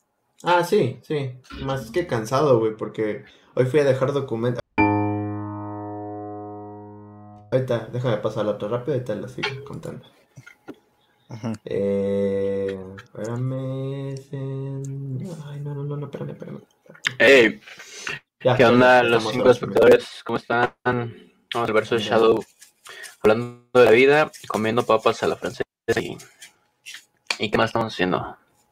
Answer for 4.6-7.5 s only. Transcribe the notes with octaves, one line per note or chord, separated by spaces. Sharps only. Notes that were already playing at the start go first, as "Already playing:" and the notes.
G#2 A5 D7